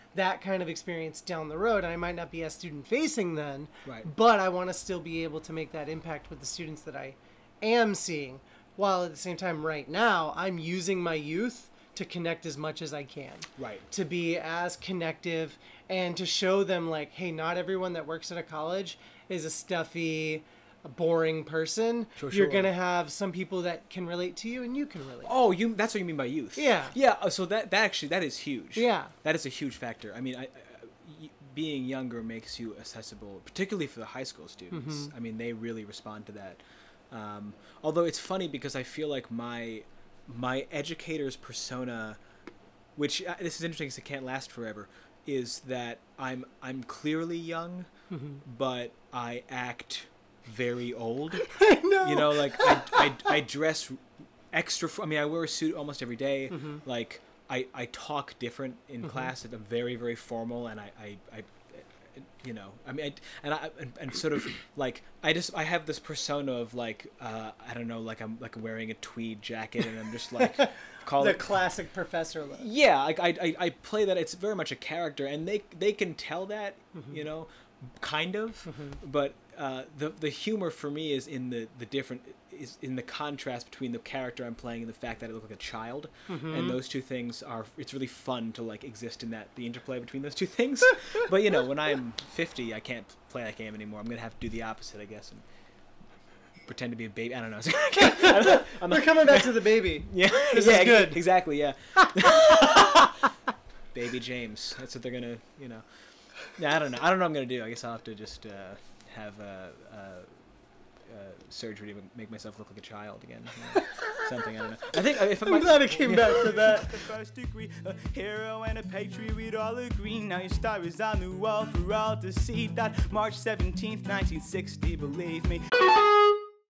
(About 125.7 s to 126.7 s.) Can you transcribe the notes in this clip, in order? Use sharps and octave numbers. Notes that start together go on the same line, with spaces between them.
B4
F#4
A5
G#4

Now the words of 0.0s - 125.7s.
that kind of experience down the road. And I might not be as student facing then, Right. but I want to still be able to make that impact with the students that I am seeing. While at the same time, right now, I'm using my youth to connect as much as I can Right. to be as connective and to show them like hey not everyone that works at a college is a stuffy boring person Sure, you're gonna have some people that can relate to you and you can relate Oh, you that's what you mean by youth. Yeah. Yeah, uh, so that that actually that is huge. Yeah. That is a huge factor. I mean, I, I, being younger makes you accessible, particularly for the high school students. Mm-hmm. I mean, they really respond to that. Um, although it's funny because I feel like my my educator's persona, which uh, this is interesting because it can't last forever, is that I'm I'm clearly young, Mm-hmm. but I act very old. You know, like I, I, I dress extra. I mean, I wear a suit almost every day. Mm-hmm. Like I, I talk different in class. I'm very very formal, and I, I, I you know, I mean, I, and I and, and sort of like I just I have this persona of like uh, I don't know, like I'm like wearing a tweed jacket, and I'm just like call the it classic professor look yeah like I, I i play that it's very much a character and they they can tell that you know kind of but uh, the the humor for me is in the the different is in the contrast between the character i'm playing and the fact that i look like a child. And those two things are it's really fun to like exist in that the interplay between those two things. But you know when i'm 50 i can't play that game anymore. I'm gonna have to do the opposite i guess and pretend to be a baby. I don't know. We're coming back to the baby. Yeah, This yeah, is good. Exactly, yeah. Baby James. That's what they're gonna, you know. Yeah, I don't know. I don't know what I'm gonna do. I guess I'll have to just uh, have uh, uh, surgery to make myself look like a child again. you know. Something I don't know. I think uh, if i'm glad it came back for that The first degree, a hero and a patriot, we'd all agree. Now your star is on the wall for all to see. That March 17th, 1960, believe me.